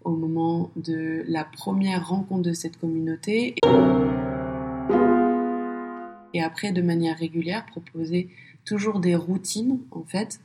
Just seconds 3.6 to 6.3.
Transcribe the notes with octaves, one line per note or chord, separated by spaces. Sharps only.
D2 C3 F#3 A#4
G#3 B3 F4